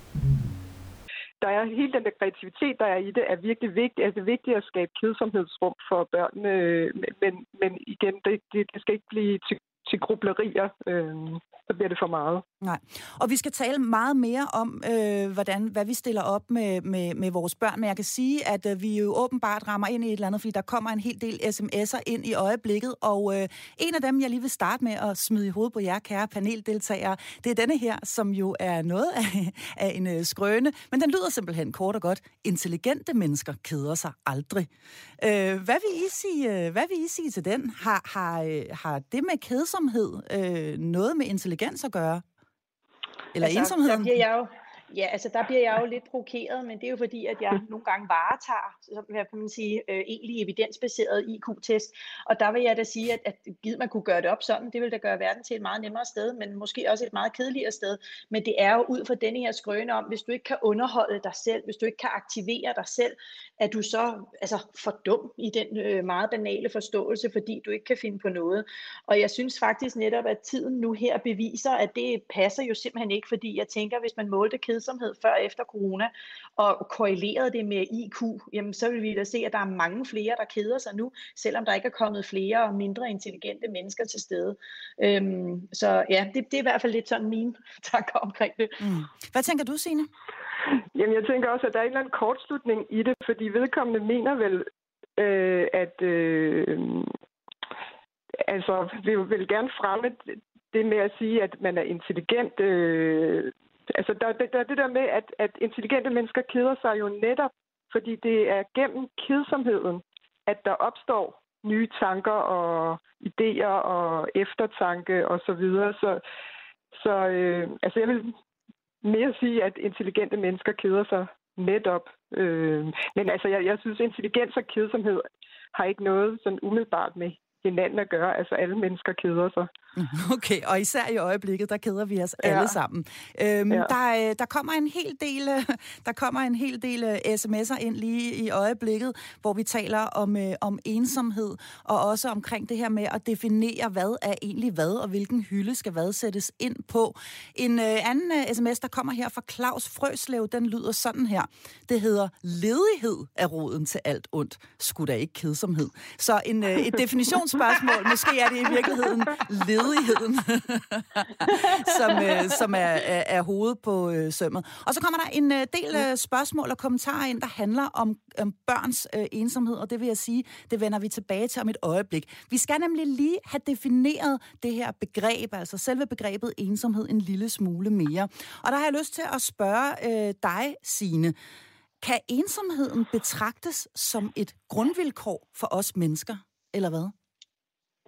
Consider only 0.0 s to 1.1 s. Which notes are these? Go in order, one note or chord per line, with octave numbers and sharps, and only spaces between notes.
D#3
C#3
A3
A#2
F#2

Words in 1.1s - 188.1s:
der er hele den der kreativitet, der er i det, er virkelig vigtigt. Altså, det er vigtigt at skabe kedsomhedsrum for børnene, øh, men, men igen, det, det, det skal ikke blive til grublerier, øh, så bliver det for meget. Nej. Og vi skal tale meget mere om, øh, hvordan, hvad vi stiller op med, med, med vores børn, men jeg kan sige, at øh, vi jo åbenbart rammer ind i et eller andet, fordi der kommer en hel del sms'er ind i øjeblikket, og øh, en af dem, jeg lige vil starte med at smide i hovedet på jer, kære paneldeltagere, det er denne her, som jo er noget af, af en øh, skrøne, men den lyder simpelthen kort og godt. Intelligente mennesker keder sig aldrig. Øh, hvad, vil I sige, øh, hvad vil I sige til den? Har, har, øh, har det med kedsomhed øh, noget med intelligens at gøre? Eller altså, ensomheden? Der bliver jeg jo, Ja, altså der bliver jeg jo lidt provokeret, men det er jo fordi, at jeg nogle gange varetager, så hvad kan man sige, øh, egentlig evidensbaseret IQ-test. Og der vil jeg da sige, at, at givet man kunne gøre det op sådan, det vil da gøre verden til et meget nemmere sted, men måske også et meget kedeligere sted. Men det er jo ud fra denne her skrøne om, hvis du ikke kan underholde dig selv, hvis du ikke kan aktivere dig selv, at du så altså, for dum i den øh, meget banale forståelse, fordi du ikke kan finde på noget. Og jeg synes faktisk netop, at tiden nu her beviser, at det passer jo simpelthen ikke, fordi jeg tænker, hvis man målte kedsomhed før og efter corona, og korrelerede det med IQ, jamen så vil vi da se, at der er mange flere, der keder sig nu, selvom der ikke er kommet flere og mindre intelligente mennesker til stede. Øhm, så ja, det, det er i hvert fald lidt sådan mine tanker omkring det. Mm. Hvad tænker du, Signe? Jamen, jeg tænker også, at der er en eller anden kortslutning i det, fordi vedkommende mener vel, øh, at øh, altså, vi vil gerne fremme det med at sige, at man er intelligent. Øh, altså, der, der, der det der med, at, at intelligente mennesker keder sig jo netop, fordi det er gennem kedsomheden, at der opstår nye tanker og idéer og eftertanke og så videre. Så, så øh, altså jeg vil mere sige, at intelligente mennesker keder sig netop. Øh, men altså, jeg, jeg synes, intelligens og kedsomhed har ikke noget sådan umiddelbart med hinanden at gøre. Altså, alle mennesker keder sig. Okay, og især i øjeblikket, der keder vi os ja. alle sammen. Øhm, ja. der, øh, der kommer en hel del, øh, der kommer en hel del øh, sms'er ind lige i øjeblikket, hvor vi taler om, om ensomhed, og også omkring det her med at definere, hvad er egentlig hvad, og hvilken hylde skal hvad sættes ind på. En øh, anden sms, der kommer her fra Claus Frøslev, den lyder sådan her. Det hedder, ledighed er roden til alt ondt. Skulle da ikke kedsomhed. Så en, øh, et definitionsspørgsmål, måske er det i virkeligheden ledighed ledigheden, som, øh, som er, er, er hovedet på øh, sømmet. Og så kommer der en øh, del øh, spørgsmål og kommentarer ind, der handler om, om børns øh, ensomhed, og det vil jeg sige, det vender vi tilbage til om et øjeblik. Vi skal nemlig lige have defineret det her begreb, altså selve begrebet ensomhed, en lille smule mere. Og der har jeg lyst til at spørge øh, dig, Sine. Kan ensomheden betragtes som et grundvilkår for os mennesker, eller hvad?